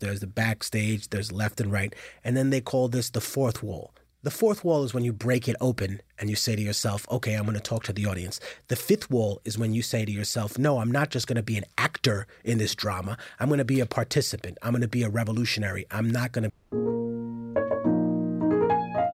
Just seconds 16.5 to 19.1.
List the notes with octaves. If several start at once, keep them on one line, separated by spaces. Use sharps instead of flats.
A#2 A#3 G#4
A#4
C#5
C#5
A#2 F3 A#3 D#4
D#4
G#4
A#4
G#5
D#5
F5